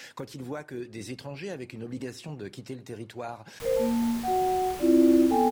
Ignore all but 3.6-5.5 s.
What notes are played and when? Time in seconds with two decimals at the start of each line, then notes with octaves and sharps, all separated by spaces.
3.61 A#4 C5
3.76 A#3 A5
4.23 F#4 F#5
4.80 C4 E4 F4 D5
5.30 B3 A4 G5 G#5